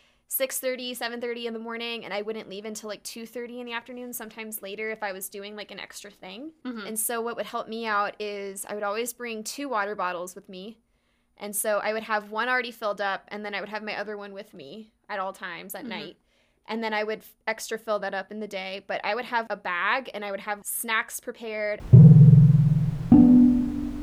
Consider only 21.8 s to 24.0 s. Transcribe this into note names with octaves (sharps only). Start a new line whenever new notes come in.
B2 D3 E3
B3 D4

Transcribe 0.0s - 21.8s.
6.30 7.30 in the morning and i wouldn't leave until like 2.30 in the afternoon sometimes later if i was doing like an extra thing mm-hmm. and so what would help me out is i would always bring two water bottles with me and so i would have one already filled up and then i would have my other one with me at all times at mm-hmm. night and then I would extra fill that up in the day. But I would have a bag and I would have snacks prepared.